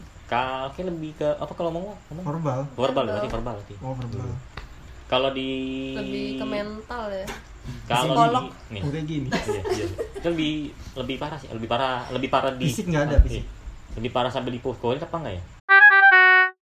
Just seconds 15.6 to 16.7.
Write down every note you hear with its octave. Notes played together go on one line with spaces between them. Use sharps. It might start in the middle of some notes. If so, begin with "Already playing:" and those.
G4
G#5
G4
G5
F#4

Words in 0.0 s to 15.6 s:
Kakek lebih ke apa kalau ngomong ngomong Verbal. verbal Verbal. berarti verbal berarti. Oh verbal. Kalau di lebih ke mental ya kalau Psikolog. di nih Udah gini. iya, iya. Itu lebih lebih parah sih lebih parah lebih parah di Fisik nggak ada, Iya. fisik. lebih parah sambil dipukulin apa enggak ya